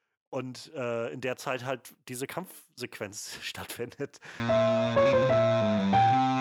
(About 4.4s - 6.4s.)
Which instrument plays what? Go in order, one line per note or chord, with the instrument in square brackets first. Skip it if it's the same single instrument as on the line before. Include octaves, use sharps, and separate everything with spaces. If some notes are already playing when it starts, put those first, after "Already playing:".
Already playing: [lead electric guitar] A#2
[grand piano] E5
[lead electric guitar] A#2 [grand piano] C#5
[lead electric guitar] C3
[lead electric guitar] A#2 [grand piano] C5
[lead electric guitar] C3
[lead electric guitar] A#2 [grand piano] E5
[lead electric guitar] G#2
G2
[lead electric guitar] A#2 [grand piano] G5
[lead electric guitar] C3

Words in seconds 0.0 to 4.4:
und äh, in der Zeit halt diese Kampfsequenz stattfindet.